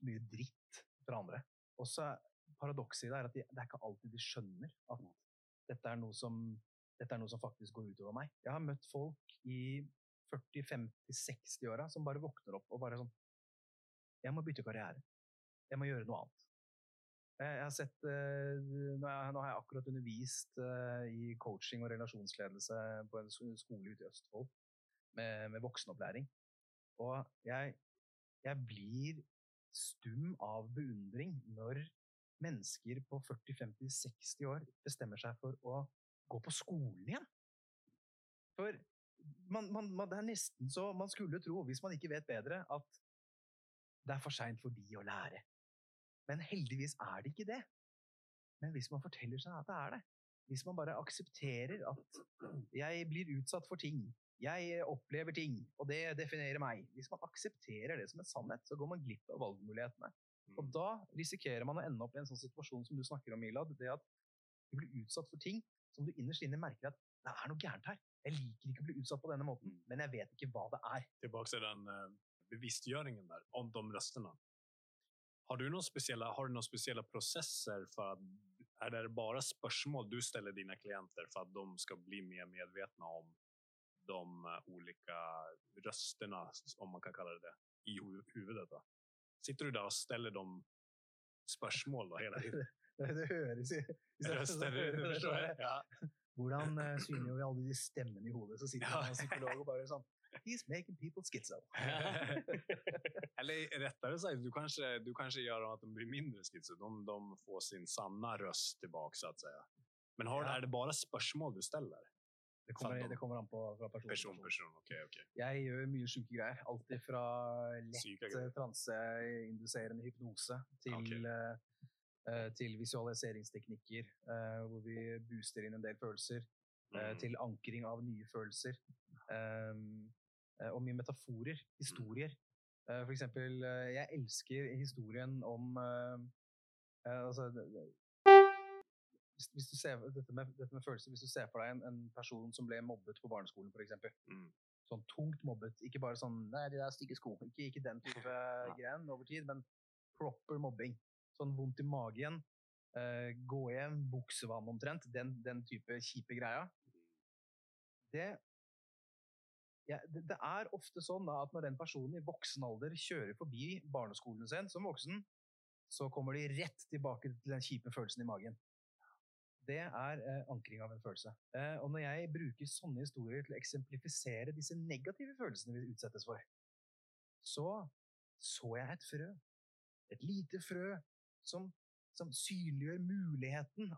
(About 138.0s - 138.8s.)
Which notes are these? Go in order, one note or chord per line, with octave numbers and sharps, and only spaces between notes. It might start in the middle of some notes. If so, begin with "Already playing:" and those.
G4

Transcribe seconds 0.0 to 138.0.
mye dritt fra andre. Og så paradokset i det er at de, det er ikke alltid de skjønner at dette er, som, dette er noe som faktisk går utover meg. Jeg har møtt folk i 40-50-60-åra som bare våkner opp og bare sånn Jeg må bytte karriere. Jeg må gjøre noe annet. Jeg jeg har sett, eh, nå har jeg akkurat undervist eh, i coaching og relasjonsledelse på en skole ute i Østfold med, med voksenopplæring. Og jeg, jeg blir stum av beundring når mennesker på 40-50-60 år bestemmer seg for å gå på skolen igjen. For man, man, man, det er nesten så man skulle tro, hvis man ikke vet bedre, at det er for seint for de å lære. Men heldigvis er det ikke det. Men hvis man forteller seg at det er det, hvis man bare aksepterer at jeg blir utsatt for ting, jeg opplever ting, og det definerer meg Hvis man aksepterer det som en sannhet, så går man glipp av valgmulighetene. Og da risikerer man å ende opp i en sånn situasjon som du snakker om, Milad. Det at du blir utsatt for ting som du innerst inne merker at det er noe gærent her. Jeg liker ikke å bli utsatt på denne måten, men jeg vet ikke hva det er. Tilbake til den eh, bevisstgjøringen der, om de rösterna. Har du, noen spesielle, har du noen spesielle prosesser for at Er det bare spørsmål du stiller dine klienter for at de skal bli mer medvetne om de ulike olika rösterna, om man kan kalle det det, i hodet? Da. Sitter du der og stiller dem spørsmål da, hele tiden? Det, det høres er sånn- Röster, du, forstår sånn- Ja. Hvordan uh, synliggjør vi alle de stemmene i hodet? Så sitter Ja. en psykolog og bare sånn He's making people schizo. Eller rettere sagt, du kanskje, du kanskje gjør at de blir mindre schizo. De, de får sin sanne røst tilbake, så at si. Men har, Ja. er det bare spørsmål du stiller? Det kommer, det kommer an på fra person. person, person. Okay, Ok, ok. Jeg gjør mye sjuke greier. Alt fra lett transeinduserende hypnose til, okay eh, eh, til visualiseringsteknikker, eh, hvor vi booster inn en del følelser, Mm. til ankring av nye følelser. Eh, og mye metaforer, historier. Eh, for eksempel, eh, jeg elsker historien om altså,